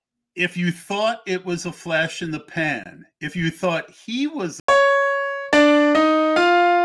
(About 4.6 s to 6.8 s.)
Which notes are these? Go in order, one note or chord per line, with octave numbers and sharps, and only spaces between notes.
C#5
D4 D5
D#4 D#5
F4 F5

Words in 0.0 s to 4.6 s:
if you thought it was a flash in the pan, if you thought he was